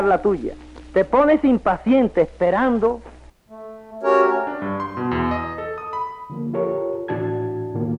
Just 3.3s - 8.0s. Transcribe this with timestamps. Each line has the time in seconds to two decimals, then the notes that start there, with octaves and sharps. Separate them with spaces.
3.50 A3
4.03 A3 C#4 F#4 G4 A#4 C#5
4.47 D4
4.62 G2
4.80 C6
4.97 B2
5.11 E2
5.31 D#5
5.58 A4
5.78 D#6
5.93 B5
6.30 D3 F3 A#3
6.53 F4 G4 A4 A#4 C#5
7.08 A2 E3 D4 F#4 A5 G#6
7.74 A2 D#3 A#3 F4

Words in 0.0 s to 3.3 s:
la tuya. Te pones impaciente esperando,